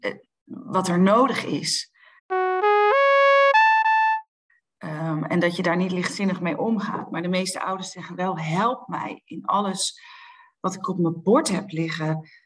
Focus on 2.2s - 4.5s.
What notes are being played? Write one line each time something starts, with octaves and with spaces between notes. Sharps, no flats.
F#4
G#4
C#5
A5
A5